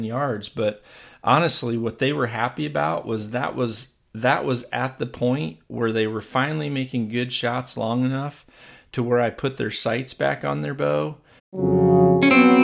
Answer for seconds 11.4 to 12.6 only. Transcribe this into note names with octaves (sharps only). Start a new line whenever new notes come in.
F2 C#3 F#3
C#4
F#3 B3 C4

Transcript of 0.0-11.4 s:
yards, but honestly what they were happy about was that was that was at the point where they were finally making good shots long enough to where I put their sights back on their bow